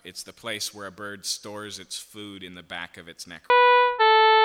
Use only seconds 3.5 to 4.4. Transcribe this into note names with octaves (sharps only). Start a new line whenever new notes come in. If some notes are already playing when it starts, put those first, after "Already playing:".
Already playing: B4
A4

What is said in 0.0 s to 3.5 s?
It's the place where a bird stores its food in the back of its neck,